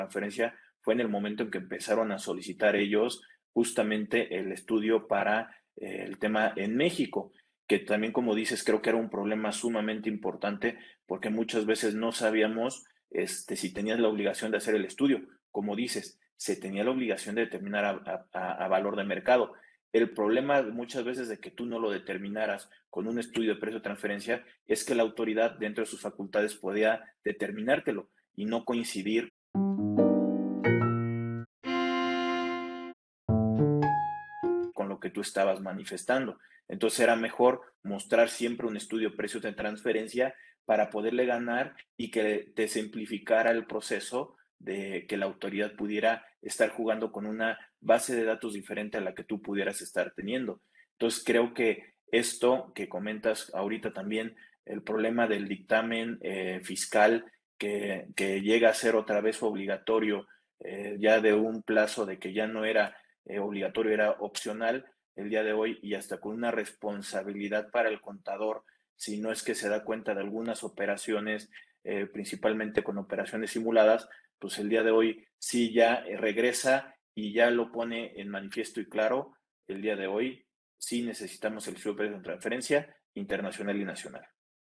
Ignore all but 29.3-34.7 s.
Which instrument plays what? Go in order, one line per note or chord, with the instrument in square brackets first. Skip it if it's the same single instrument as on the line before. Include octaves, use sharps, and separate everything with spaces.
[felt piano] G3
G#2
G3 B3 D4 D#4 A#4 D5
A#2 F3 A#4 F#6 A#6 C#7
A#2 E6
[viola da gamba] C4 F4
[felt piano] A2
D3
G#5
F4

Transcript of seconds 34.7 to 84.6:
con lo que tú estabas manifestando. Entonces era mejor mostrar siempre un estudio de precio de transferencia para poderle ganar y que te simplificara el proceso de que la autoridad pudiera estar jugando con una base de datos diferente a la que tú pudieras estar teniendo. Entonces creo que esto que comentas ahorita también el problema del dictamen eh, fiscal que, llega a ser otra vez obligatorio, eh, ya de un plazo de que ya no era eh, obligatorio, era opcional el día de hoy y hasta con una responsabilidad para el contador, si no es que se da cuenta de algunas operaciones, principalmente con operaciones simuladas, pues el día de hoy sí ya regresa y ya lo pone en manifiesto y claro, el día de hoy sí necesitamos el super de transferencia internacional y nacional.